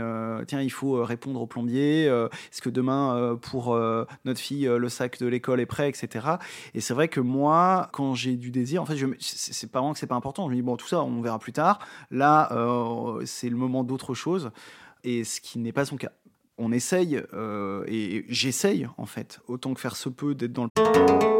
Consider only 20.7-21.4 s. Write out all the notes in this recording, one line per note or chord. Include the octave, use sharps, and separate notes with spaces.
A3
A#3
F#2 B3
G#3
A3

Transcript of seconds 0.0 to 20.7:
Euh, Tiens, il faut euh, répondre au plombier. est-ce que demain, pour notre fille, le sac de l'école est prêt, etc. Et c'est vrai que moi, quand j'ai du désir, en fait, je, c'est pas vraiment que c'est pas important. Je me dis, bon, tout ça, on verra plus tard. Là, c'est le moment d'autre chose. Et ce qui n'est pas son cas on essaye, euh, et j'essaye en fait, autant que faire se peut, d'être dans le